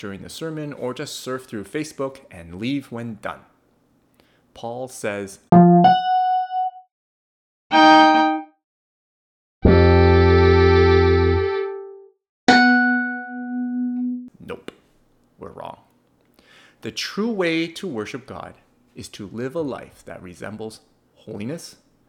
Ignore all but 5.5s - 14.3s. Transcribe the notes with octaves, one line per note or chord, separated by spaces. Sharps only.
F3
F#5
D#4 G5
F2 G4 A4
B3 F#5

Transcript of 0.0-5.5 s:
during the sermon, or just surf through Facebook and leave when done. Paul says,